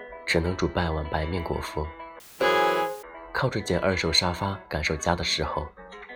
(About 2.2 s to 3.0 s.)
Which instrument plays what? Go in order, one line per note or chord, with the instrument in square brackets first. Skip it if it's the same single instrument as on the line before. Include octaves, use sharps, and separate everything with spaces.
[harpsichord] F#2 [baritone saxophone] E3 [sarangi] G#4 [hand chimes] C5